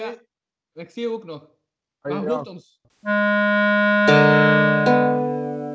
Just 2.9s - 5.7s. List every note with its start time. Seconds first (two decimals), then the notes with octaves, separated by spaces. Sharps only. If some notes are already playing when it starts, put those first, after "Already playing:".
3.06 G#3
4.07 D3 A#4 D6
4.86 B3